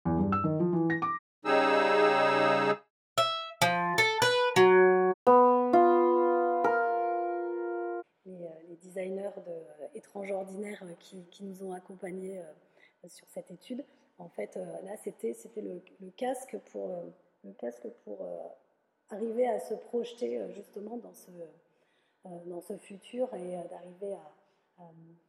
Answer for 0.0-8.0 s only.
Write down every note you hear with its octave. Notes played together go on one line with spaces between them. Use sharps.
E2
G2
E6
D#3
F3
E3
A#6
D6
C#3 G3 D#4 G#4 E6
E5
F3
A4
B4
F#3
B3
F4
A#4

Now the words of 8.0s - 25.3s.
euh, designers de Étranges Ordinaires qui, nous ont accompagnés sur cette étude. En fait, là, c'était le, casque pour, arriver à se projeter justement dans ce, futur et d'arriver à,